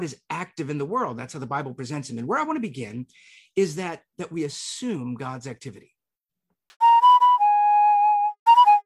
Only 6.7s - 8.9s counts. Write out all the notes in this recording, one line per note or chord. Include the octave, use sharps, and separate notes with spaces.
A#5
B5
B5
G#5
A#5
B5
G#5